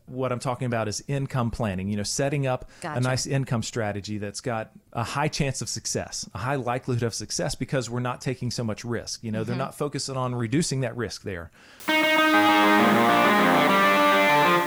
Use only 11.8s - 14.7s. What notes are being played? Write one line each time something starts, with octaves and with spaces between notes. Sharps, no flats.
D#4
D#4
D#4
G#4
D#4
G#3
A#2
A#2
D4
G#3
F2
D3
G3
D4
G3
D4
D3
F3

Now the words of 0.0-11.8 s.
What I'm talking about is income planning, you know, setting up Gotcha. a nice income strategy that's got a high chance of success, a high likelihood of success because we're not taking so much risk. You know, Mm-hmm. they're not focusing on reducing that risk there.